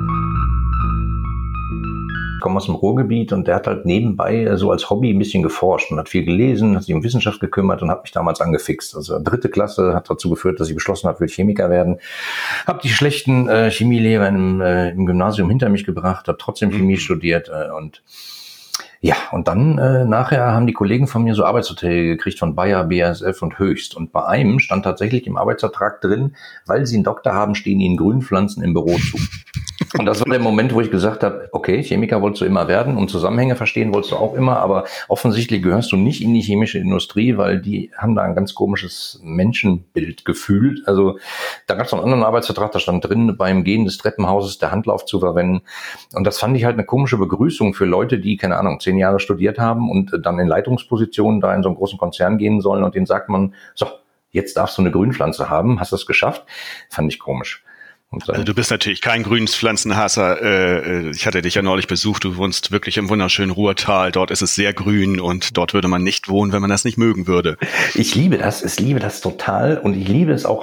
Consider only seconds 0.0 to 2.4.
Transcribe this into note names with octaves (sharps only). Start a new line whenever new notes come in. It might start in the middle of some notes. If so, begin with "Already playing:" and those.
Already playing: B1 A2 E3 D#6 E6
C#6
D#6
D#6
B1 E6
E6
A2 E3 D#6
B1 C#6
D#6
A2 E3
E6
G#6
B1 F#6